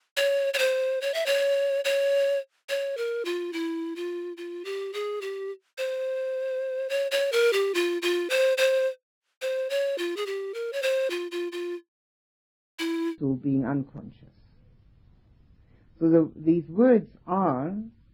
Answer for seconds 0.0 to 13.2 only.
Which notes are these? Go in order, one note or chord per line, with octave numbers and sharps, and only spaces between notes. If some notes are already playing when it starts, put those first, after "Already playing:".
C#5
C#5
C5
C#5
E5
C#5
C#5
C#5
A#4
F4
E4
F4
F4
G4
G#4
G4
C5
C#5
C#5
A#4
G4
F4
F4
C5
C5
C5
C#5
F4
G#4
G4
A#4
C#5
C5
F4
F4
F4
E4